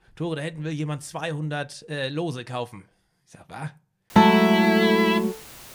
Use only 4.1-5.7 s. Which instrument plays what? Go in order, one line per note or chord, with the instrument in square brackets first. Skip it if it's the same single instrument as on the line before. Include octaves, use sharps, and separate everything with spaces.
[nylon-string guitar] F#3 [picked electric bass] G#3 A3 [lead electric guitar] E4 [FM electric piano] A4